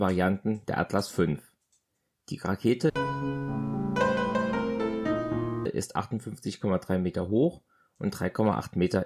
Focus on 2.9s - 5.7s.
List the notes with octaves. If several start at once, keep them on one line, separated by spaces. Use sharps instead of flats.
C#3 B4
C#3
A2
G3
B4
A2 C5
B4
A2
C5
C4 A#4
E4 A4
A#2 D#4
A#2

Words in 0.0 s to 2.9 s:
Varianten der Atlas V. Die Rakete